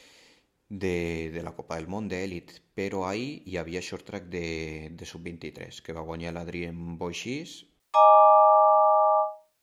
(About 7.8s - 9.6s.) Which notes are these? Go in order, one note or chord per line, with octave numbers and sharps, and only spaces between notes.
D#5 G#5 A#5 D6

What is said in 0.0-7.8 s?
de, de la Copa del Món d'èlit, però ahir hi havia short track de, de sub-23, que va guanyar l'Adrien Boixís,